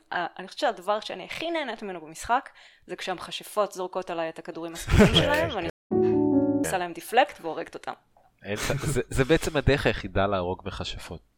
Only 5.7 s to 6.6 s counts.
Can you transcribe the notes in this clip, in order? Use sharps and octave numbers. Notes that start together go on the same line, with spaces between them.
A2 E3 F#4
D4
C#4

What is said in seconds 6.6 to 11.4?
עושה להם deflect והורגת אותם. זה- זה בעצם הדרך היחידה להרוג מכשפות.